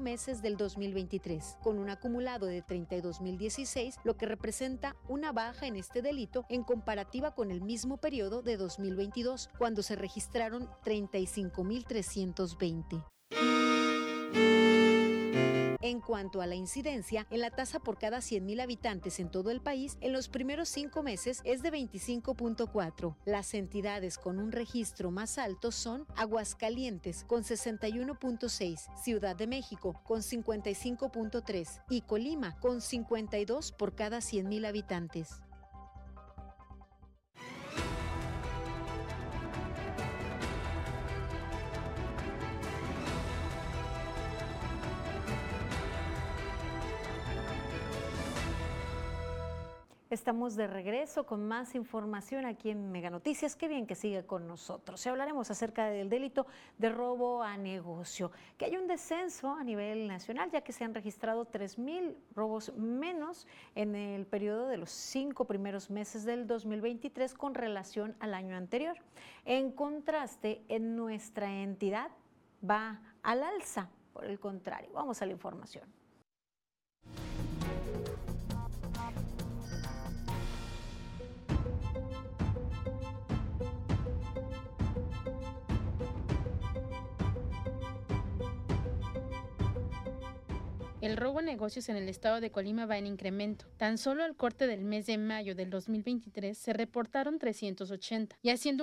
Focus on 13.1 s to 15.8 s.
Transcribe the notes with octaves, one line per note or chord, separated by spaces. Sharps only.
B3 D#4 A#4
G2 A#3 A4
C3 F4